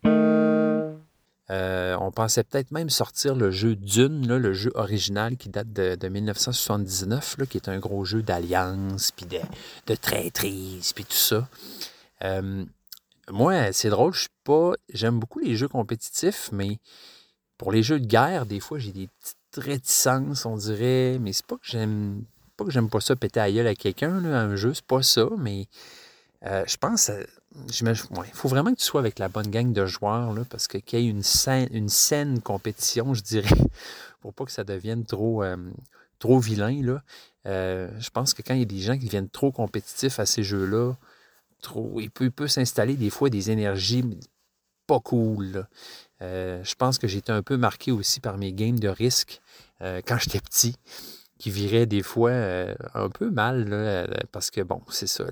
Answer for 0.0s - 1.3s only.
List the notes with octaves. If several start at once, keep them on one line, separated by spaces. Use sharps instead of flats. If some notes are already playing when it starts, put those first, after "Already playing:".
D#3 A3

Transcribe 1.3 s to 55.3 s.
Euh, on pensait peut-être même sortir le jeu Dune, le jeu original qui date de, de 1979, là, qui est un gros jeu d'alliance, puis de, traîtrise, puis tout ça. Euh, moi, c'est drôle, je suis pas. J'aime beaucoup les jeux compétitifs, mais pour les jeux de guerre, des fois, j'ai des petites réticences, on dirait. Mais c'est pas que j'aime pas que j'aime pas ça péter à gueule à quelqu'un, un jeu, c'est pas ça, mais euh, je pense, il faut vraiment que tu sois avec la bonne gang de joueurs, là, parce qu'il y ait une saine, une saine compétition, je dirais, pour pas que ça devienne trop, euh, trop vilain. Là. Euh, je pense que quand il y a des gens qui deviennent trop compétitifs à ces jeux-là, trop, il peut, s'installer des fois des énergies pas cool. je pense que été un peu marqué aussi par mes games de risque quand j'étais petit qui virait des fois euh, un peu mal, là, euh, parce que bon, c'est ça,